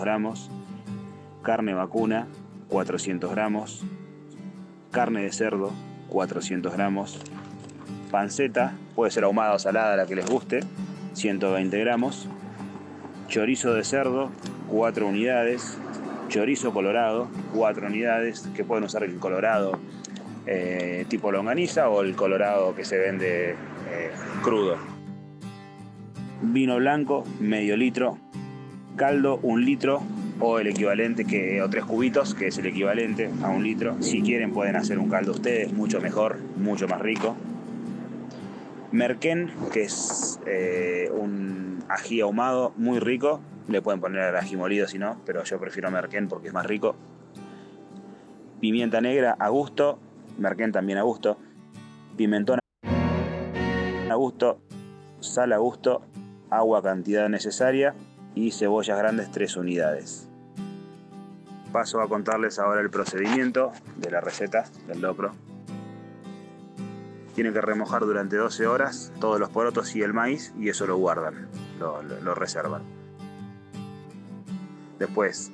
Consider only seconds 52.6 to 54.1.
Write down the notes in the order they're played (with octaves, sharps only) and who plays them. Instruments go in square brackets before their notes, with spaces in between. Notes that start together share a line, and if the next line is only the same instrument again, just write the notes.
[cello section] E2 B2 G3 A#3 C#5
D#2 B2 F#3 C#4 F#4 A#4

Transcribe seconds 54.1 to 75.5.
a gusto. Sal a gusto. Agua cantidad necesaria. Y cebollas grandes tres unidades. Paso a contarles ahora el procedimiento de la receta del locro. Tienen que remojar durante 12 horas todos los porotos y el maíz y eso lo guardan, lo, reservan. Después